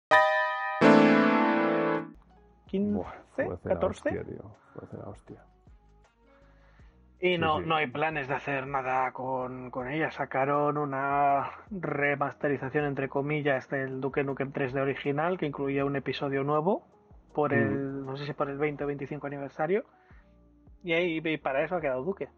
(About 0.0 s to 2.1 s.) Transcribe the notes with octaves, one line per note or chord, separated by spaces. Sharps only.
D#5 G5 B5 A6 A#6
E3 A3 A#3 C4 D4 E4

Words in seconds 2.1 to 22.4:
2015? Buah, fue hace la 14? hostia, tío. Fue hace la hostia. Y no, sí. no hay planes de hacer nada con, con ella. Sacaron una remasterización, entre comillas, del Duke Nukem 3D original, que incluía un episodio nuevo, por Mm. el, no sé si por el 20 o 25 aniversario. Y ahí y para eso ha quedado Duque.